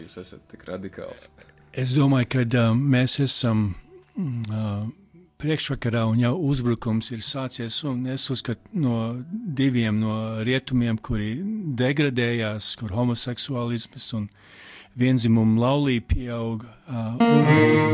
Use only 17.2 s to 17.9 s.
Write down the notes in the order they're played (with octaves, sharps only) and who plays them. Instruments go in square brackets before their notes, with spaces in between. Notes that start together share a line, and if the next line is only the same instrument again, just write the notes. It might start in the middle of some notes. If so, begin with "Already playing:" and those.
Already playing: [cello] A#3
[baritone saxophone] D3
[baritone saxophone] C3 [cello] D#3
[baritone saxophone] A2
A#2
A2